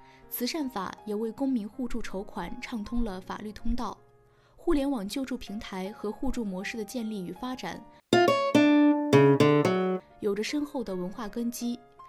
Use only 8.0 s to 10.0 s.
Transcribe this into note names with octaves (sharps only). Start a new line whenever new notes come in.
F4
C#5
D4
C#3
D3
F#3